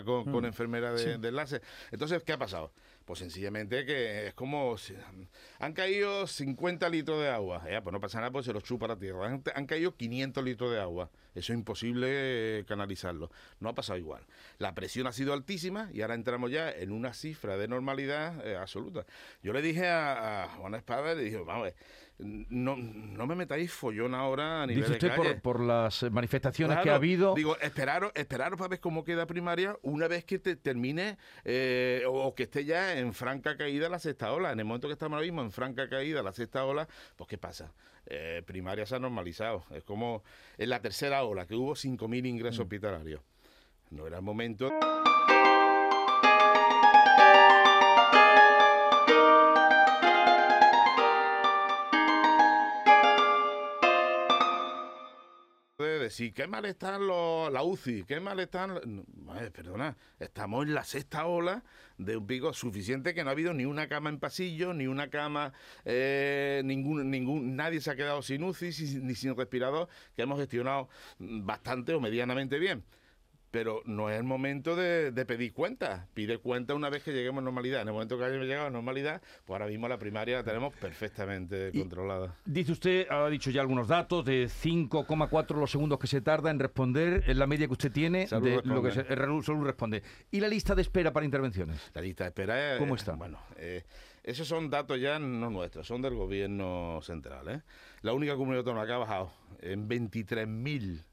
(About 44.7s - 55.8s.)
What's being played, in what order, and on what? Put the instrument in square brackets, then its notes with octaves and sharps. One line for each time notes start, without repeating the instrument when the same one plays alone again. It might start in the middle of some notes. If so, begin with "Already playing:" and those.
Already playing: [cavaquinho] D#4 D#5
D#6
D6
D#4 G4 C5 C6
C6
C6
D6
G#4 D#5 D6
D6
A#5
A#5
G#5
G#5
G5
G4 D5 G#5
A#5
C6
D6
A#5
F5
G#4 D5 D#5
G#5
D6
D6
D#4 A#4 D#5 D6
G5
G5
D#5
F4 G#4 D#5 F5
F5
F5
G5
G#5
G#5
A#5
C6
G4 A#4 D5 D#6
D6
D6
D#4 G#4
C6
A#5
G#5
G#4 D5 G#5
F5
D6
F4 C5 D#5
D6
D#6